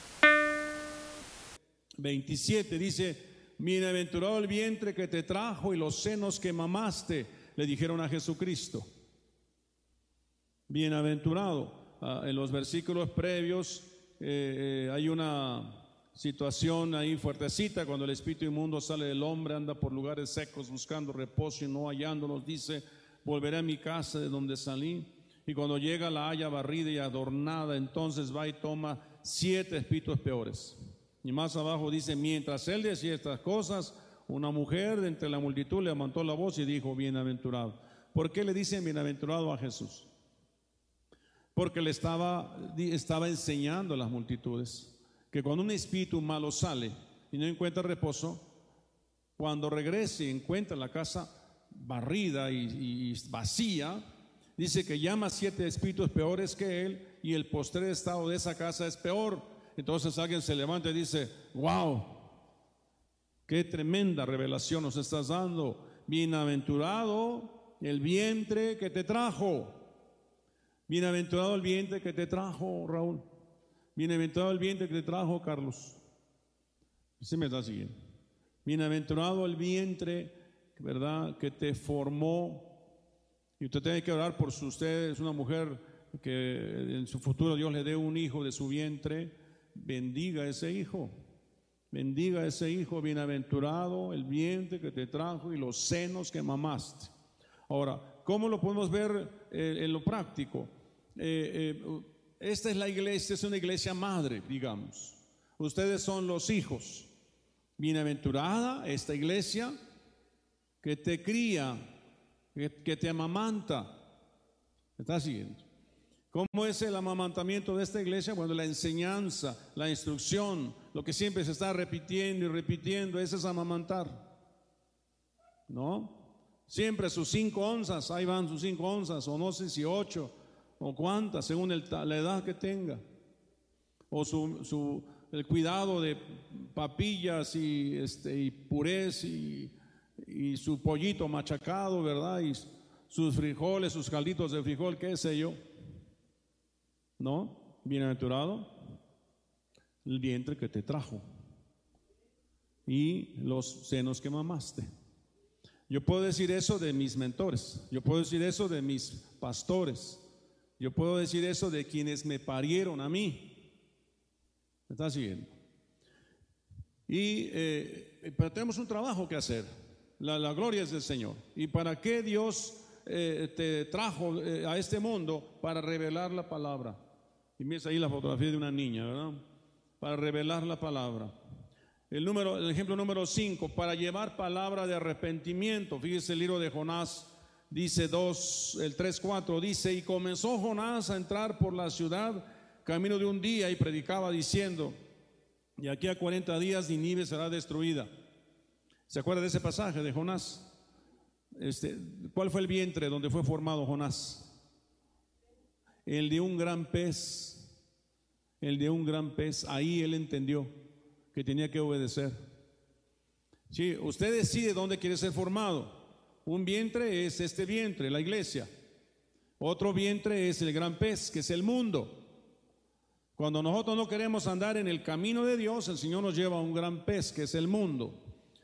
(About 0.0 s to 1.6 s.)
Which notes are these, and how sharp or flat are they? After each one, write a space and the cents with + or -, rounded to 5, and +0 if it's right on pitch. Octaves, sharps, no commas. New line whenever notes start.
D4 +35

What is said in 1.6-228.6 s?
27, dice, bienaventurado el vientre que te trajo y los senos que mamaste, le dijeron a Jesucristo. Bienaventurado. Ah, en los versículos previos eh, eh, hay una situación ahí fuertecita cuando el espíritu inmundo sale del hombre, anda por lugares secos buscando reposo y no hallándolos, dice, volveré a mi casa de donde salí. Y cuando llega la haya barrida y adornada, entonces va y toma siete espíritus peores y más abajo dice, mientras él decía estas cosas, una mujer de entre la multitud le levantó la voz y dijo, bienaventurado. ¿Por qué le dicen bienaventurado a Jesús? Porque le estaba, estaba enseñando a las multitudes que cuando un espíritu malo sale y no encuentra reposo, cuando regrese y encuentra la casa barrida y, vacía, dice que llama siete espíritus peores que él y el postre estado de esa casa es peor entonces alguien se levanta y dice, wow, qué tremenda revelación nos estás dando. Bienaventurado el vientre que te trajo. Bienaventurado el vientre que te trajo, Raúl. Bienaventurado el vientre que te trajo, Carlos. Se me está siguiendo. Bienaventurado el vientre, ¿verdad? Que te formó. Y usted tiene que orar por su usted, es una mujer que en su futuro Dios le dé un hijo de su vientre bendiga ese hijo. Bendiga ese hijo bienaventurado, el vientre que te trajo y los senos que mamaste. Ahora, ¿cómo lo podemos ver eh, en lo práctico? Eh, eh, esta es la iglesia, es una iglesia madre, digamos. Ustedes son los hijos. Bienaventurada esta iglesia que te cría, que, te amamanta. ¿Me está siguiendo? ¿Cómo es el amamantamiento de esta iglesia? Bueno, la enseñanza, la instrucción, lo que siempre se está repitiendo y repitiendo, ese es amamantar. ¿No? Siempre sus cinco onzas, ahí van sus cinco onzas, o no sé si ocho, o cuántas, según la edad que tenga. O su, el cuidado de papillas y, este, y purés y, y su pollito machacado, ¿verdad? Y sus frijoles, sus calditos de frijol, qué sé yo. ¿no? Bienaventurado el vientre que te trajo y los senos que mamaste. Yo puedo decir eso de mis mentores, yo puedo decir eso de mis pastores, yo puedo decir eso de quienes me parieron a mí. ¿Me está siguiendo? Y, eh, pero tenemos un trabajo que hacer. La, la gloria es del Señor. ¿Y para qué Dios eh, te trajo eh, a este mundo? Para revelar la palabra Y ves ahí la fotografía de una niña, ¿verdad? Para revelar la palabra. El, número, el ejemplo número 5, para llevar palabra de arrepentimiento. Fíjese el libro de Jonás, dice 2, el 3, 4, dice, y comenzó Jonás a entrar por la ciudad camino de un día y predicaba diciendo, y aquí a 40 días Ninive será destruida. ¿Se acuerda de ese pasaje de Jonás? Este, ¿Cuál fue el vientre donde fue formado Jonás? El de un gran pez. El de un gran pez. Ahí él entendió que tenía que obedecer. Sí, usted decide dónde quiere ser formado. Un vientre es este vientre, la iglesia. Otro vientre es el gran pez, que es el mundo. Cuando nosotros no queremos andar en el camino de Dios, el Señor nos lleva a un gran pez, que es el mundo.